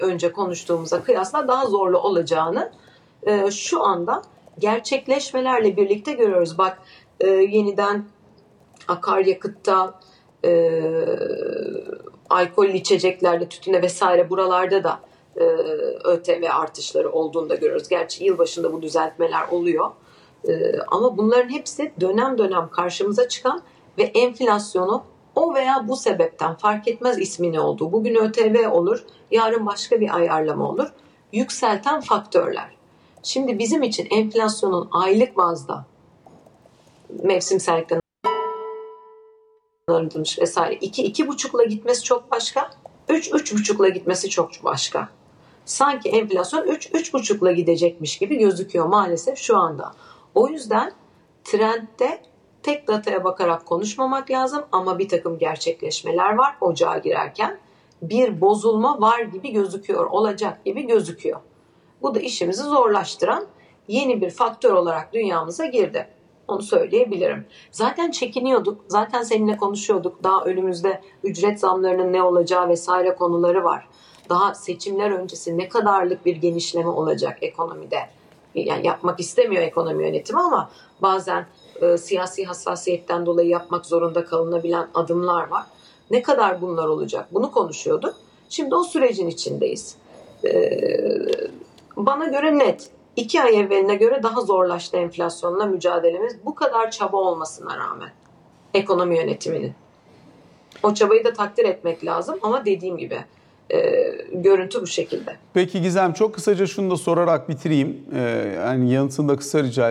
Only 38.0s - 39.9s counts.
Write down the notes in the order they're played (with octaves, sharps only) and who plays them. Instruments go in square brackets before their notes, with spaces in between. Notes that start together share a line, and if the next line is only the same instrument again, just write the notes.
[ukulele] A4 B5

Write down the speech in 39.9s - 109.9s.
arındırılmış vesaire 2 iki, 2,5'la gitmesi çok başka. 3 3,5'la gitmesi çok başka. Sanki enflasyon 3 3,5'la gidecekmiş gibi gözüküyor maalesef şu anda. O yüzden trendde tek dataya bakarak konuşmamak lazım ama bir takım gerçekleşmeler var ocağa girerken. Bir bozulma var gibi gözüküyor, olacak gibi gözüküyor. Bu da işimizi zorlaştıran yeni bir faktör olarak dünyamıza girdi. Onu söyleyebilirim. Zaten çekiniyorduk, zaten seninle konuşuyorduk. Daha önümüzde ücret zamlarının ne olacağı vesaire konuları var. Daha seçimler öncesi ne kadarlık bir genişleme olacak ekonomide? Yani yapmak istemiyor ekonomi yönetimi ama bazen e, siyasi hassasiyetten dolayı yapmak zorunda kalınabilen adımlar var. Ne kadar bunlar olacak? Bunu konuşuyorduk. Şimdi o sürecin içindeyiz. E, bana göre net. İki ay evveline göre daha zorlaştı enflasyonla mücadelemiz. Bu kadar çaba olmasına rağmen ekonomi yönetiminin. O çabayı da takdir etmek lazım ama dediğim gibi e, görüntü bu şekilde. Peki Gizem çok kısaca şunu da sorarak bitireyim. Ee, yani yanıtını da kısa rica